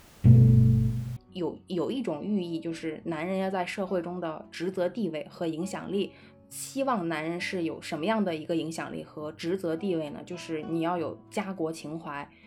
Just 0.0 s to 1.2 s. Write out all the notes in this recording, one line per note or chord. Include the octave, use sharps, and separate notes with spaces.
G1 B2 A3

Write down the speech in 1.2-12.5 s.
有有一种寓意，就是男人要在社会中的职责地位和影响力。希望男人是有什么样的一个影响力和职责地位呢？就是你要有家国情怀，